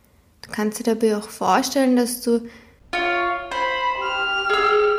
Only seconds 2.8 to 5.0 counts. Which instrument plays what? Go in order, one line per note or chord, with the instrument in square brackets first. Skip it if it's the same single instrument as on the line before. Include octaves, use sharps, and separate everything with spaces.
[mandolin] F4 C#5
[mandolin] C5 [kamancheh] B5
[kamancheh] G4 F6
[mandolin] G#4 E6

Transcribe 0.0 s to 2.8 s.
Du kannst dir dabei auch vorstellen, dass du